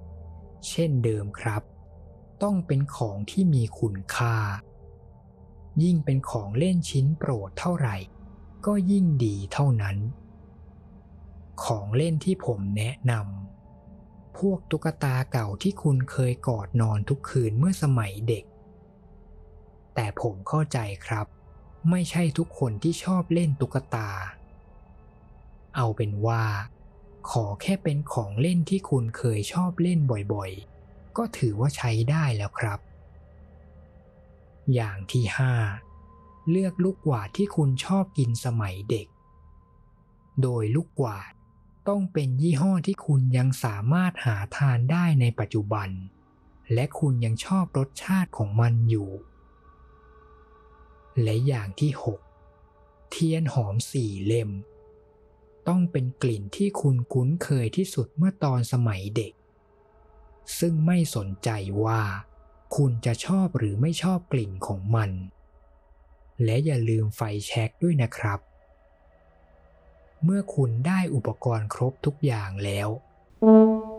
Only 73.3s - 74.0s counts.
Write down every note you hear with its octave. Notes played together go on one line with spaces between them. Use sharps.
A3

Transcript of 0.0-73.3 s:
เช่นเดิมครับต้องเป็นของที่มีคุณค่ายิ่งเป็นของเล่นชิ้นโปรดเท่าไหร่ก็ยิ่งดีเท่านั้นของเล่นที่ผมแนะนำพวกตุ๊กตาเก่าที่คุณเคยกอดนอนทุกคืนเมื่อสมัยเด็กแต่ผมเข้าใจครับไม่ใช่ทุกคนที่ชอบเล่นตุ๊กตาเอาเป็นว่าขอแค่เป็นของเล่นที่คุณเคยชอบเล่นบ่อยๆ ก็ถือว่าใช้ได้แล้วครับอย่างที่ห้าเลือกลูกกวาดที่คุณชอบกินสมัยเด็กโดยลูกกวาดต้องเป็นยี่ห้อที่คุณยังสามารถหาทานได้ในปัจจุบันและคุณยังชอบรสชาติของมันอยู่และอย่างที่หกเทียนหอมสี่เล่มต้องเป็นกลิ่นที่คุณคุ้นเคยที่สุดเมื่อตอนสมัยเด็กซึ่งไม่สนใจว่าคุณจะชอบหรือไม่ชอบกลิ่นของมันและอย่าลืมไฟแช็กด้วยนะครับเมื่อคุณได้อุปกรณ์ครบทุกอย่างแล้ว